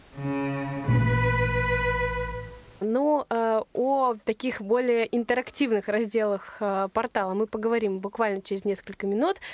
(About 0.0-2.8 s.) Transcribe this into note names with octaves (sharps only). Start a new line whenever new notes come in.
C#3
A1 A#2 A3 B4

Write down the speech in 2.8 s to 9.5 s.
Но э, о таких более интерактивных разделах э, портала мы поговорим буквально через несколько минут,